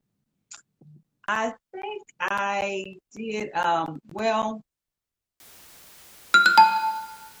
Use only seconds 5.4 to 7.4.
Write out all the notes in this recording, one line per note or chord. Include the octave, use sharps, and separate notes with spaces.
F6
F#6
A5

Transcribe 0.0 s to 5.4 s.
I think I did. Um, well,